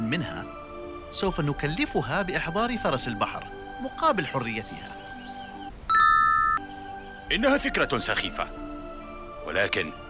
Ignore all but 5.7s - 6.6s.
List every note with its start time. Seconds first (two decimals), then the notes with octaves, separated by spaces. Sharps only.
5.90 E6
5.95 A6
6.00 D#6